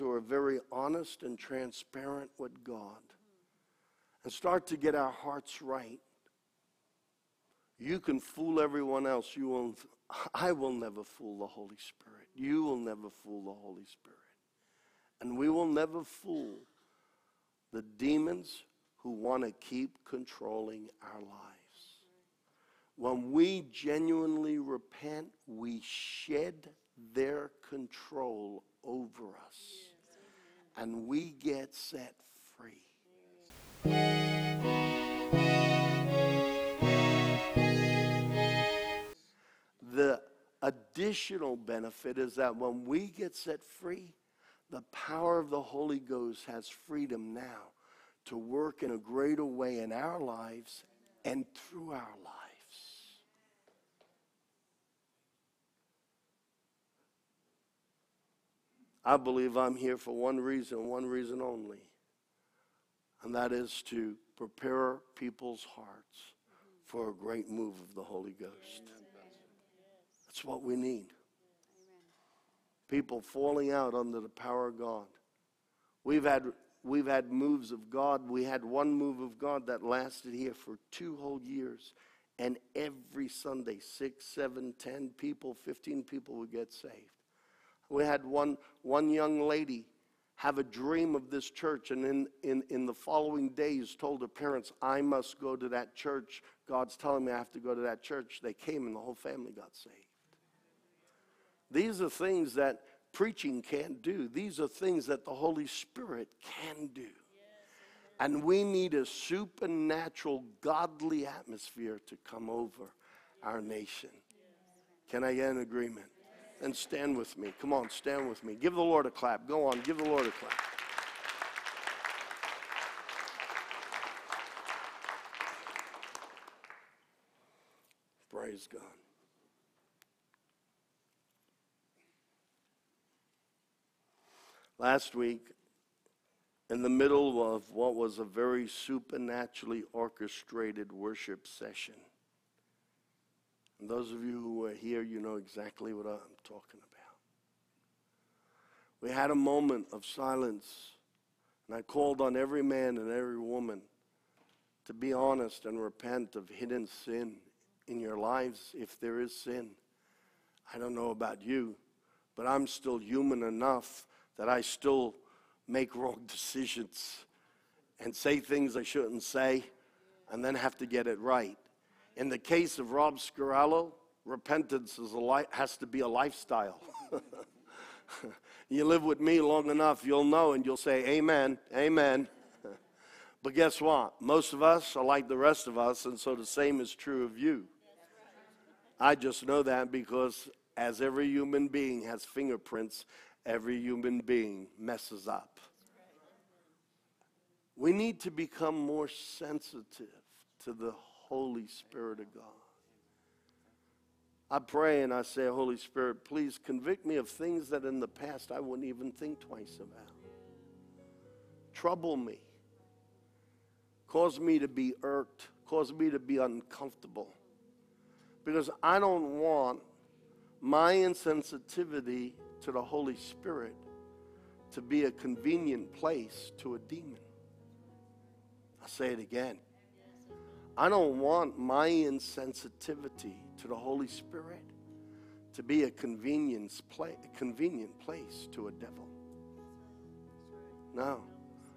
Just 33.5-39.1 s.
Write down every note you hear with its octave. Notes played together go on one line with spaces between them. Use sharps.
D#3 F#3 G#4 D#5 F#5
B3 D#4 F#4
C#3 E3 B3 F#4 B4 D#5 F#5
C#4 G#4 C#5
B2 D#3 D#4 F#4 C#5 E5
B2 D#3 G#4 D#5 G#5
D#4 G#4 D#5